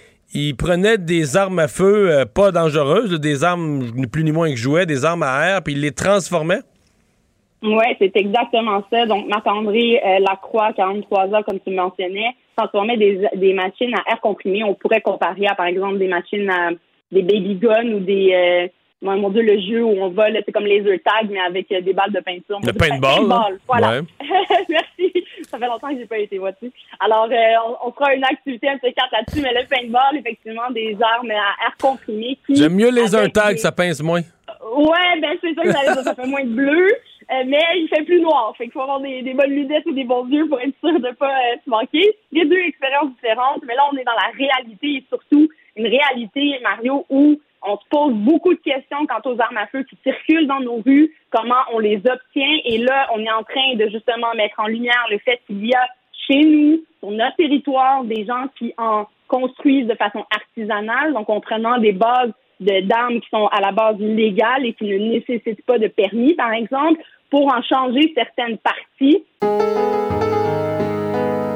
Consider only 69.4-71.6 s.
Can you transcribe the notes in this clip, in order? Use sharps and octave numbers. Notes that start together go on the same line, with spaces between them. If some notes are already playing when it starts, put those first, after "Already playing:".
G#3 G#4
A4
B3 G#4
G#4
G#2 G#4
A4
G#4
D#3
G#3
B3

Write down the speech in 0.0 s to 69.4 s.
il prenait des armes à feu euh, pas dangereuses, des armes ni plus ni moins que jouets, des armes à air, puis il les transformait? Oui, c'est exactement ça. Donc, Marc-André euh, Lacroix, 43 ans, comme tu mentionnais, transformait des, des machines à air comprimé. On pourrait comparer à, par exemple, des machines à des baby guns ou des... Euh, mon Dieu, le jeu où on vole, c'est comme laser tag, mais avec des balles de peinture. Le paintball. paintball voilà. Merci ça fait longtemps que j'ai pas été, vois-tu. Alors, euh, on, fera une activité un peu carte là-dessus, mais le paintball, effectivement, des armes à air comprimé. J'aime mieux les un tag, ça pince moins. Ouais, ben c'est ça que ça, ça fait moins de bleu, euh, mais il fait plus noir. Fait qu'il faut avoir des, bonnes lunettes ou des bons yeux pour être sûr de pas euh, se manquer. Les deux expériences différentes, mais là, on est dans la réalité et surtout une réalité, Mario, où on se pose beaucoup de questions quant aux armes à feu qui circulent dans nos rues, comment on les obtient. Et là, on est en train de justement mettre en lumière le fait qu'il y a chez nous, sur notre territoire, des gens qui en construisent de façon artisanale, donc en prenant des bases d'armes qui sont à la base légales et qui ne nécessitent pas de permis, par exemple, pour en changer certaines parties